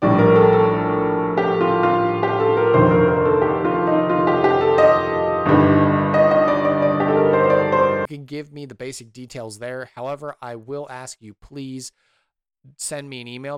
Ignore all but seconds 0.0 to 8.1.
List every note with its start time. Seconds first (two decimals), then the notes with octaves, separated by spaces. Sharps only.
0.02 A#1 A2 G3 D5
0.19 A#4
0.36 A4
0.53 A4
1.37 G4
1.61 F4
1.83 F4
2.23 G4
2.40 A4
2.57 A#4
2.74 F1 D#2 D3 C5
2.91 A#4
3.08 A#4
3.25 A4
3.42 G4
3.65 F4
3.87 D#4
4.10 F4
4.27 G4
4.44 G4
4.61 A4
4.78 D#5
5.46 G1 G2 D#3 G3
6.14 D#5
6.31 D#5
6.48 D5
6.65 D5
6.82 D5
7.00 G4
7.08 A4
7.16 A#4
7.33 C5
7.44 C5
7.50 D5
7.72 C5